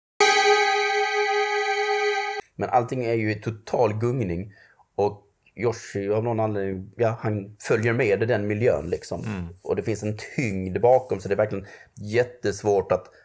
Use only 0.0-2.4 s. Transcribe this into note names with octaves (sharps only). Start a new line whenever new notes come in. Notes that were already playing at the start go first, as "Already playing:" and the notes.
G#4 G5 B6 C#7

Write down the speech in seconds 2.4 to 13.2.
Men allting är ju i total gungning. Och Yoshi av någon anledning, ja, han följer med i den miljön liksom. Mm. Och det finns en tyngd bakom så det är verkligen jättesvårt att